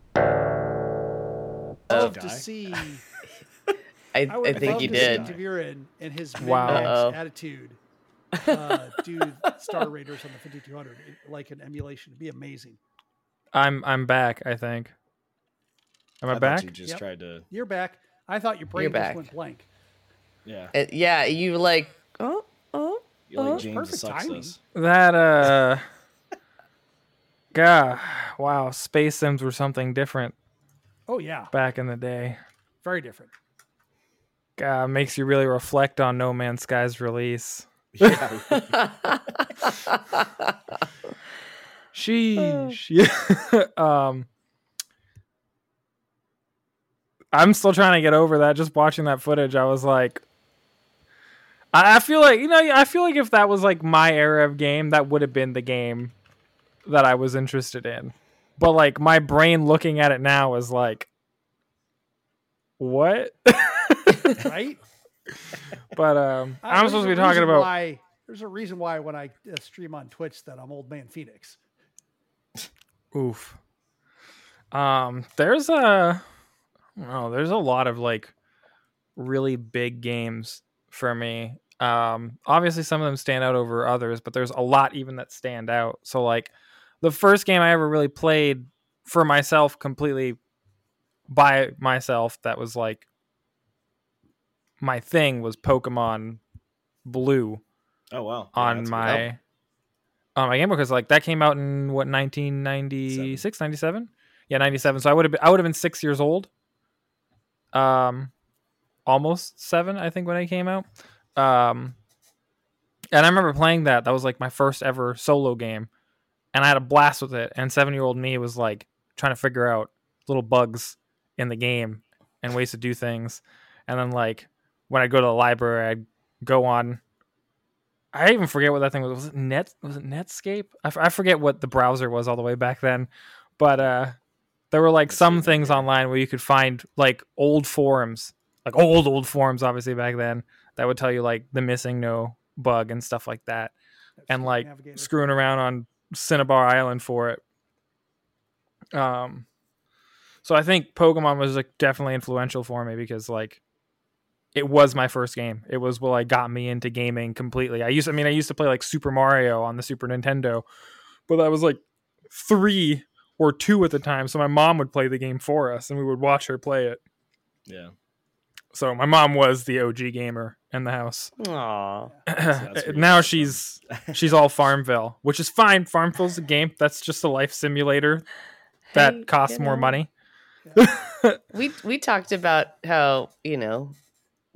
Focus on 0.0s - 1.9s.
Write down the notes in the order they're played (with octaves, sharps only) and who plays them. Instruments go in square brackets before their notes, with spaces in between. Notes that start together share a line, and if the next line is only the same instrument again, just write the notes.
[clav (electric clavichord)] A1 D2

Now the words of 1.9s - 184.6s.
love to see. I, I, I think love he to did. See Devira in, his Uh-oh. attitude uh, do Star Raiders on the 5200 like an emulation. It'd be amazing. I'm I'm back. I think. Am I, I back? You just yep. tried to. You're back. I thought your brain just went blank. Yeah. It, yeah. You like oh oh. You oh. like James Perfect sucks timing. That uh. God, wow, space sims were something different. Oh yeah, back in the day. very different. God, makes you really reflect on No Man's Sky's release. Yeah. Sheesh. Yeah. um I'm still trying to get over that. Just watching that footage, I was like I I feel like you know, I feel like if that was like my era of game, that would have been the game that I was interested in. But like my brain looking at it now is like what? Right? but um Uh, I'm supposed to be talking about why. There's a reason why when I uh, stream on Twitch that I'm Old Man Phoenix. Oof. Um, there's a, oh, there's a lot of like really big games for me. Um, obviously some of them stand out over others, but there's a lot even that stand out. So like the first game I ever really played for myself completely by myself that was like my thing was Pokemon Blue Oh wow. Yeah, on my on my Game Boy because like that came out in what 1996 97 yeah 97 so I would have been I would have been 6 years old. Um almost 7 I think when it came out. Um and I remember playing that. That was like my first ever solo game and I had a blast with it and 7 year old me was like trying to figure out little bugs in the game and ways to do things and then like when I go to the library I'd go on I even forget what that thing was. Was it Net? Was it Netscape? I, f- I forget what the browser was all the way back then, but uh, there were like some things online where you could find like old forums, like old old forums, obviously back then that would tell you like the MissingNo bug and stuff like that, and like screwing around on Cinnabar Island for it. Um, so I think Pokemon was like definitely influential for me because like it was my first game. It was what like got me into gaming completely. I used I mean I used to play like Super Mario on the Super Nintendo, but I was like 3 or 2 at the time, so my mom would play the game for us and we would watch her play it. Yeah. So my mom was the OG gamer in the house. Aw. that's where you now she's she's all Farmville, which is fine. Farmville's a game. That's just a life simulator that Hey, costs you more know, money. We we talked about how you know